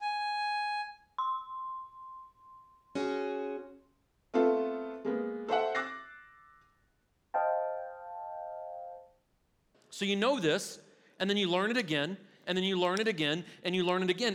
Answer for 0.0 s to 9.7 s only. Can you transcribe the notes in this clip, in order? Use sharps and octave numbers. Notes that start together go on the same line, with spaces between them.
G#5
C6
C#4 F#4 G#4
A3 B3 C4 F4 A4
G#3 A#3 B3
A4 C5 E5 F#5
D6 E6 F#6 A6 A#6 C7
C5 D#5 F5 G5 A5